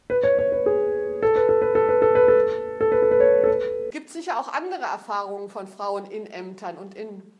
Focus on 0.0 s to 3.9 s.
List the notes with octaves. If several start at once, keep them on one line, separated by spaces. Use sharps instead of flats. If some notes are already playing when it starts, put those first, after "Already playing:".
B4
C#5
C#5
B4
G#4
A4
B4
A4
B4
A4
B4
A4
B4
A4
A4
B4
A4
B4
C#5
A4
B4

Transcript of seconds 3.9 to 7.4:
gibt sicher auch andere Erfahrungen von Frauen in Ämtern und in